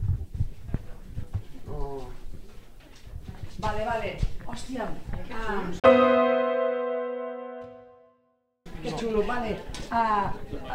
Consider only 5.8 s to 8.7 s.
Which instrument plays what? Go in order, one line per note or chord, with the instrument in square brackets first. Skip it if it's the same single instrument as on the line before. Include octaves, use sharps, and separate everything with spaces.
[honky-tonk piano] B3 C5 E5 D#6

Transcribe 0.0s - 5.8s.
Oh. Vale, vale. Hòstia, ah,